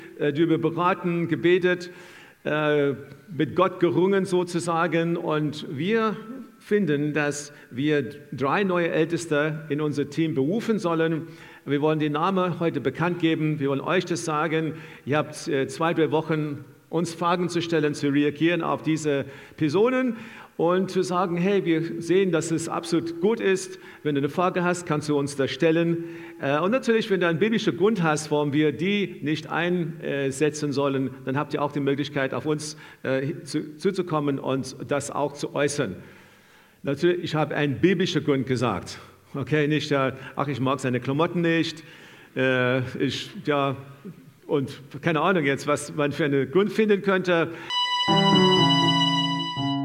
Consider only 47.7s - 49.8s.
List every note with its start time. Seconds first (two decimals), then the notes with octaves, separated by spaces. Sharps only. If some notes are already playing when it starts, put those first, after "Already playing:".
Already playing: B5
48.08 E3 G3
48.32 D3 F#3
48.57 C#3 E3
48.82 C#3 E3
49.56 C#3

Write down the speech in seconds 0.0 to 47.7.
äh, darüber beraten, gebetet, äh, mit Gott gerungen sozusagen. Und wir finden, dass wir drei neue Älteste in unser Team berufen sollen. Wir wollen den Namen heute bekannt geben. Wir wollen euch das sagen. Ihr habt äh, zwei, drei Wochen uns Fragen zu stellen, zu reagieren auf diese Personen und zu sagen, hey, wir sehen, dass es absolut gut ist. Wenn du eine Frage hast, kannst du uns das stellen. Äh, und natürlich, wenn du einen biblischen Grund hast, warum wir die nicht einsetzen sollen, dann habt ihr auch die Möglichkeit, auf uns äh, zuzukommen und das auch zu äußern. Natürlich, ich habe einen biblischen Grund gesagt. Okay, nicht, ach, ich mag seine Klamotten nicht. Äh, ich, ja, und keine Ahnung jetzt, was man für einen Grund finden könnte,